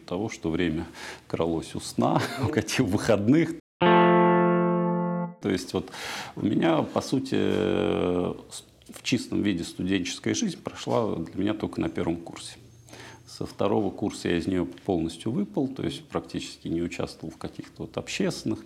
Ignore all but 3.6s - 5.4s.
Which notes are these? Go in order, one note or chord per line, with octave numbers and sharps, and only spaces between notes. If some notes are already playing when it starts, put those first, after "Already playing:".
F3 A3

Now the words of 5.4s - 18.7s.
То есть вот у меня, по сути, в чистом виде студенческая жизнь прошла для меня только на первом курсе. Со второго курса я из нее полностью выпал, то есть практически не участвовал в каких-то вот общественных